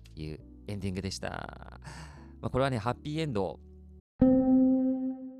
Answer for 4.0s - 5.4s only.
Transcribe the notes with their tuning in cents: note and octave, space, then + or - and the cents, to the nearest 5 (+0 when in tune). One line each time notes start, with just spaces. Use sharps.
C4 -10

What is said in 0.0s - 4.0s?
いうエンディングでした。まあ、これはね、ハッピーエンド